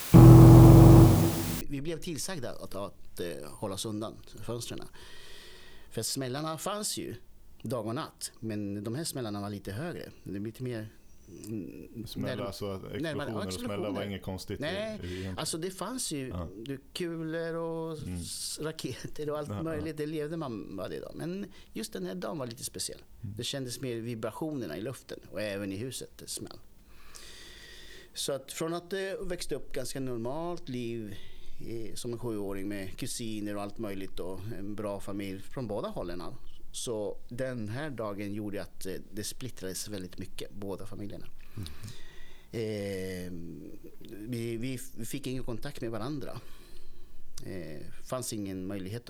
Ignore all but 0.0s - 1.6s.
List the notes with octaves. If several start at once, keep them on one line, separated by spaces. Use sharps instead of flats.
G1 B2 E3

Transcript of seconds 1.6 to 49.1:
vi blev tillsagda att, att, eh, hålla oss undan fönstren. För smällarna fanns ju dag och natt. Men de här smällarna var lite högre. Det är lite mer... mm, Smälla, alltså explosioner ja, och smälla var inget konstigt. Nej, i- alltså det fanns ju Ja. du, kulor och s- raketer och allt Ja, möjligt. Det levde man dag. Men just den här dagen var lite speciell. Det kändes mer vibrationerna i luften och även i huset det smäll. Så att från att eh, växte upp ganska normalt liv eh, som en sjuåring med kusiner och allt möjligt och en bra familj från båda hållen. Så den här dagen gjorde att eh, det splittrades väldigt mycket, båda familjerna. Eh, vi, vi fick ingen kontakt med varandra. Eh, fanns ingen möjlighet